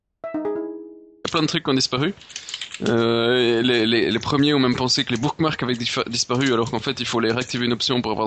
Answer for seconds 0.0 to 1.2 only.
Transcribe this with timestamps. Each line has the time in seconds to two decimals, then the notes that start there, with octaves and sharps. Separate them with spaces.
0.24 E5
0.34 D#4
0.45 G#4
0.56 E4